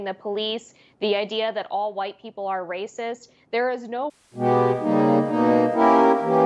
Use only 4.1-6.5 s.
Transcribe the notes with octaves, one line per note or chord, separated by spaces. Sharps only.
B2 G#3 B3 G4
C#3 G3 A#3 D#4
B2 A#3 D#4
A#3 C#4 E4 G4 A#4
E3 A#3 C#4 G4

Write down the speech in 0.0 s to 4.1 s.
the police, the idea that all white people are racist. There is no